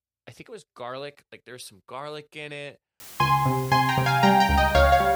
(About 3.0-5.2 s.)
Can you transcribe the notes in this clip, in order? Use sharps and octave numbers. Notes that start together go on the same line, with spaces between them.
C#2 G#5 C6
C3
C3 G#5 C6
G5 A#5
C3
F5 G#5
G3 G5 A#5
G5 A#5
C#2
D#5 G5
C#2 C#5 F5
C#5 F5
G3